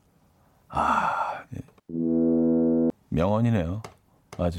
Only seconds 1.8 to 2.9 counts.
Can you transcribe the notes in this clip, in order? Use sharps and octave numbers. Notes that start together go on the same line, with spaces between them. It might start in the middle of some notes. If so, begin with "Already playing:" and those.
E2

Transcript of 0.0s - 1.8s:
아, 예,